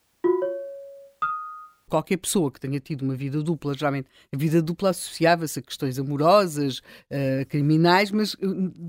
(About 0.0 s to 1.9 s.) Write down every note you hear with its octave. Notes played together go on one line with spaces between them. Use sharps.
F4 F#4
C#5
D#6 F6